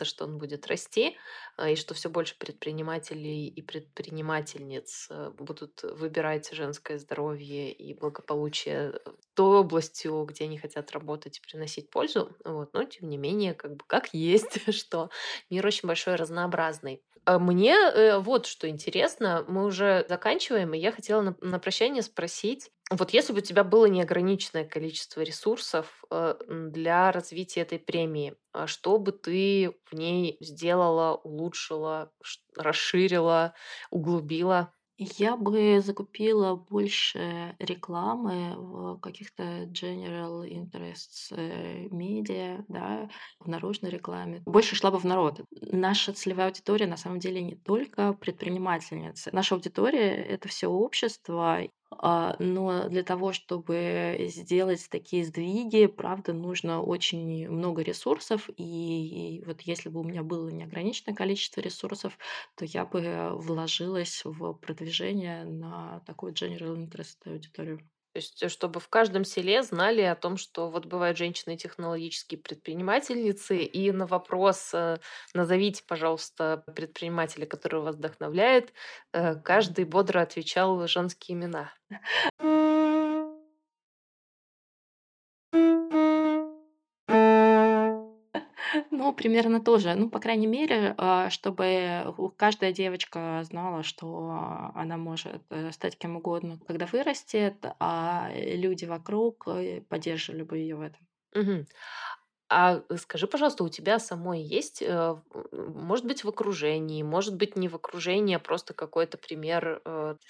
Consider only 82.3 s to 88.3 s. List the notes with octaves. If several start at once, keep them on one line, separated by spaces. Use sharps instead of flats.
D#4
E4
D#4
A3